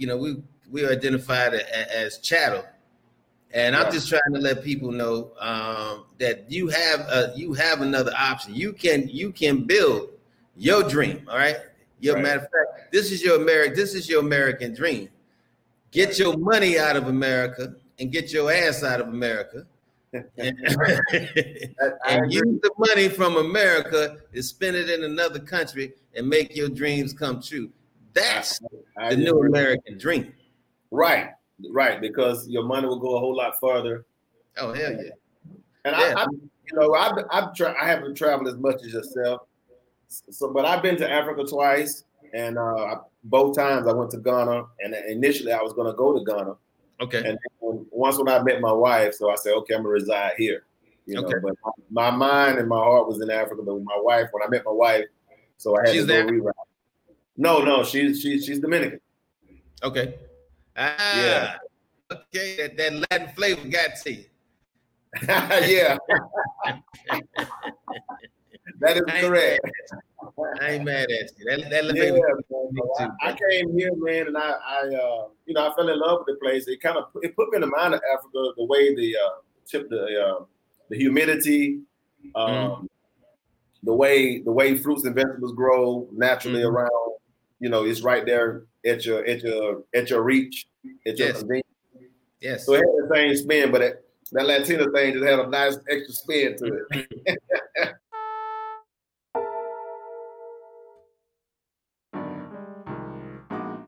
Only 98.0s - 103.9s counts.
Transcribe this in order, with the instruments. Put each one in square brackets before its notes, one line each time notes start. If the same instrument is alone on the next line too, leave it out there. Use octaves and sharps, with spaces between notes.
[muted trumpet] A4
[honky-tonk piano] G#4 A#4 E5 A5
[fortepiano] G#1 F#2 D3 B3 D5
G3 G#3
C2 D#3 F3 G#3
A#1 G#3 B3 D#4 F#4 D6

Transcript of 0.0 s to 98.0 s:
You know, we we are identified as, as chattel. And I'm just trying to let people know um, that you have a, you have another option. You can you can build your dream. All right. Your right. matter of fact, this is your American. This is your American dream. Get your money out of America and get your ass out of America. and, and use the money from America to spend it in another country and make your dreams come true. That's I, I the new American dream. Right, right. Because your money will go a whole lot further. Oh hell yeah! And yeah. I, I, you know, I've, I've tra- I haven't traveled as much as yourself. So, but I've been to Africa twice, and uh, both times I went to Ghana. And initially, I was going to go to Ghana. Okay. And when, once when I met my wife, so I said, okay, I'm gonna reside here. You know, okay. but my, mind and my heart was in Africa. But my wife, when I met my wife, so I had She's to go reroute. No, no, she's she's she's Dominican. Okay. Ah, yeah. Okay, that, that Latin flavor got to you. yeah. that is I correct. I ain't mad at you. That, that yeah, man, I, I, came here, man, and I, I, uh, you know, I fell in love with the place. It kind of it put me in the mind of Africa, the way the uh, tip, the uh, the humidity, um, mm-hmm. the way the way fruits and vegetables grow naturally mm-hmm. around you know, it's right there at your at your at your reach, at your yes. convenience. Yes. So it had the but it, that Latina thing just had a nice extra spin to it.